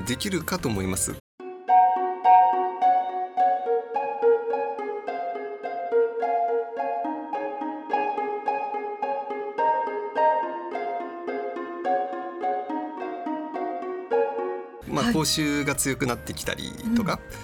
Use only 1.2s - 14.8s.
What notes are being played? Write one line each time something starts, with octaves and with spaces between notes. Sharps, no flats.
F#4
C5 F#5 A#5
F#4
C5 F#5 A#5
F#4
C#5 F#5
F#4
C#5 F#5
A#4
C#5 G#5
A#4
C#5 G#5
G#4
C5 F5
G#4
C5 F5
A#4
C#5 F5 G#5
A#4
C#5 F5 G#5
D#4
G#4 C#5 G#5
D#4
G#4 C#5 G#5
G#4
C#5 G#5
G#4
C#5 G#5
G#4
C5 D#5 A#5
G#4
C5 D#5 A#5
F4
G#4 C5 F5
F4
G#4 C5 F5
F4
G#4 C#5 F#5
F4
G#4 C#5 F#5
D#4
F#4 C5 F5
D#4
F#4 C5 F5
F#4
A#4 C#5 G#5
F#4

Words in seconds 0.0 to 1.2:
できるかと思います。